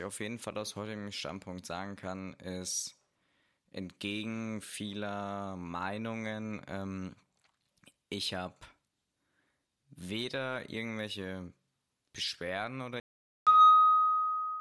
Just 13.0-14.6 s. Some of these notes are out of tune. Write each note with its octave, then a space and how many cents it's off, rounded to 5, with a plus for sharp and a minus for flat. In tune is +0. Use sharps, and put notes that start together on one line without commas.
D#6 +15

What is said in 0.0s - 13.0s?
auf jeden Fall aus heutigem Standpunkt sagen kann, ist, entgegen vieler Meinungen, ähm, ich habe weder irgendwelche Beschwerden oder